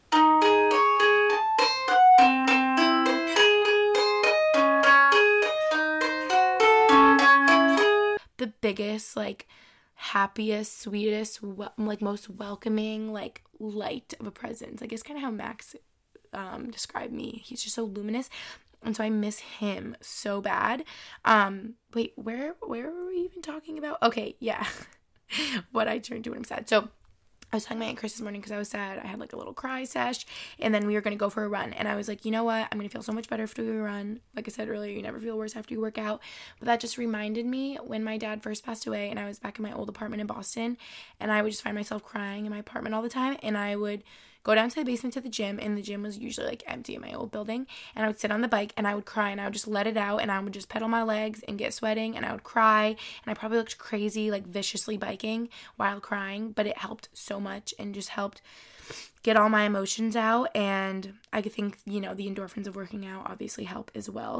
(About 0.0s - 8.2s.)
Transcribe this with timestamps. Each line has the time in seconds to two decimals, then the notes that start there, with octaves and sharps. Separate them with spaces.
0.12 D#4
0.42 G#4
0.71 C#5
1.00 G#4
1.30 A5
1.59 C5
1.88 F#5
2.18 C4
2.48 C4
2.77 E4
3.06 C5
3.36 G#4
3.65 G#4
3.95 C5
4.23 D#5
4.54 C#4
4.83 C#4
5.12 G#4
5.42 D#5
5.71 D#4
6.01 C5
6.30 F#4
6.60 A4
6.89 C#4
7.19 C#4
7.48 E4
7.77 G#4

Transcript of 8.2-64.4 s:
the biggest like happiest, sweetest, like most welcoming like light of a presence. I guess kind of how Max um, described me. He's just so luminous. And so I miss him so bad. Um, wait, where where were we even talking about? Okay, yeah. what I turned to when I'm sad. So I was telling my Aunt Chris this morning because I was sad. I had like a little cry sesh, and then we were gonna go for a run. And I was like, you know what? I'm gonna feel so much better after we run. Like I said earlier, you never feel worse after you work out. But that just reminded me when my dad first passed away, and I was back in my old apartment in Boston, and I would just find myself crying in my apartment all the time, and I would go down to the basement to the gym, and the gym was usually like empty in my old building. And I would sit on the bike and I would cry and I would just let it out and I would just pedal my legs and get sweating and I would cry. And I probably looked crazy, like viciously biking while crying, but it helped so much and just helped get all my emotions out. And I think, you know, the endorphins of working out obviously help as well.